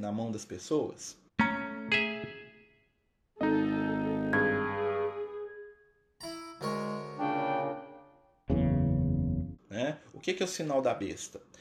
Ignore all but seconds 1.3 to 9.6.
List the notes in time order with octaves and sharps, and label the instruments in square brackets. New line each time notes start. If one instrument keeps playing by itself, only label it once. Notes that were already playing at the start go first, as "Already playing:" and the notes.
[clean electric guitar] A3 A#5 [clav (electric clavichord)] C#4
[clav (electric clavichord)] G#4 E5
[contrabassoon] G#1 [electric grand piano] D#4 D#5 [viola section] A4
[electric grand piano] G2 [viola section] G#4 [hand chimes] G#6
[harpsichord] E4 A#5
[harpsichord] D2 A#4 C#5 [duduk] G#3
[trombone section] A#2 C#3 [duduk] D4 [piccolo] G5
[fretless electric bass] F#1 E2 C#3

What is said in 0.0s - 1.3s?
na mão das pessoas?